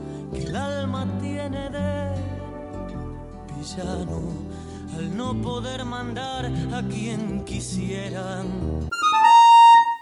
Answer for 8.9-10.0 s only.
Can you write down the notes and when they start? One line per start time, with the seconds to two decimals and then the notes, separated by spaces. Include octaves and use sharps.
8.92 F6
9.03 D#6
9.13 A5
9.24 A#5